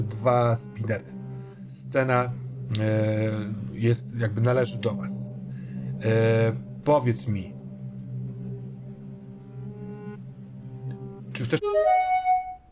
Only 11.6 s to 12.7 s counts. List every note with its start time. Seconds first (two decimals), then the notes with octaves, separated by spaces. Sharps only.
11.62 G#4
11.74 D#5
11.85 F#5